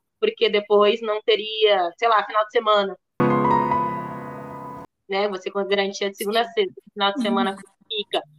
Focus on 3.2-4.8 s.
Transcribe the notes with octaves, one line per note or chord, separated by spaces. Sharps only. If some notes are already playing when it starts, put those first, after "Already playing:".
Already playing: C#3 F3 G#3 B3 C#6
C6
B5
A#5
B5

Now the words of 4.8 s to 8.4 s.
né? Você com garantia de segunda a sexta, final de semana fica.